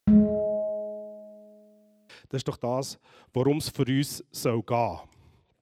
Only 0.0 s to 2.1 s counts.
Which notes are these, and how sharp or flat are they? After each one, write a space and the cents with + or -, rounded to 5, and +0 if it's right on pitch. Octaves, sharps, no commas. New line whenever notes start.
G#3 +25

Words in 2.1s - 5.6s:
das ist doch das, worum es für uns soll gehen